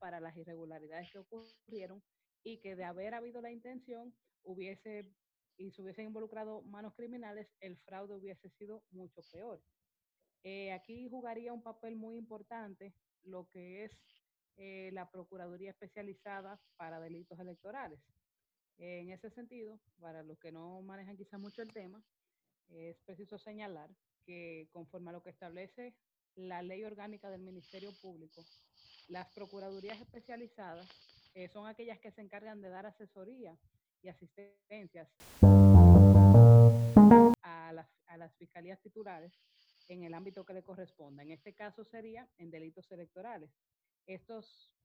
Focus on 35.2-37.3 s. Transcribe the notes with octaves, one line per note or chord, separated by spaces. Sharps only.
G2
F2
G2
G2
A#2
G#3
A#3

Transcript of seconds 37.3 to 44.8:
a las, a las fiscalías titulares en el ámbito que le corresponda. En este caso sería en delitos electorales. Estos,